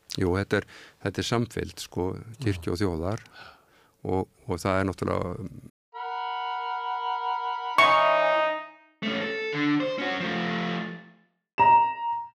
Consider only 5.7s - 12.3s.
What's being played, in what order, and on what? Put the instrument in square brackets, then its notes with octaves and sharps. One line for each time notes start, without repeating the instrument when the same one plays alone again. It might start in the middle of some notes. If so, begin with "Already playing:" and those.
[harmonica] A#4 F#5 B5
[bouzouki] E3 C#4 [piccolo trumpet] D#4 [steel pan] C#6
[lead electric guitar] A3 C#4
A4
D3
C5
C#4 F#4
F3 A3
[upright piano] A#5 E7